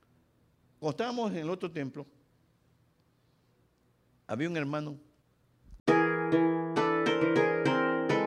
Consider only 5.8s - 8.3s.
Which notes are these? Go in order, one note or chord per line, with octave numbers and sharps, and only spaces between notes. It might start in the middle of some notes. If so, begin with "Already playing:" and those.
E3 G#4 A#4
E3
D4 A4 B4
A#4 C5
E3
G#4 A#4
C4 A#4 C5
G#3 A4 B4